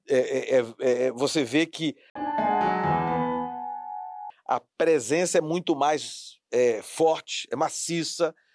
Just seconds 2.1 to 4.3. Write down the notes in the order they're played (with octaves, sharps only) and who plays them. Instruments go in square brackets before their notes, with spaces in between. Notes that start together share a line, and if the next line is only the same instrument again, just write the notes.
[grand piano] D4 [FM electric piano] G#5
[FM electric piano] A5
[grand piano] G#3 [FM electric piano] G#5
[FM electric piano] F#5
[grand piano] F#3 [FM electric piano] G#5
[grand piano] E2
B3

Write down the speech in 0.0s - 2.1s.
É é, é, é, você vê que